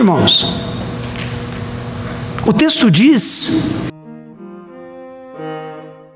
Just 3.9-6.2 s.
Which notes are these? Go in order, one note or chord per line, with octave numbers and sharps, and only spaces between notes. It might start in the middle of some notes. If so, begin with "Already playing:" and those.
Already playing: D#3
A#3
F3 G3
C4
D#3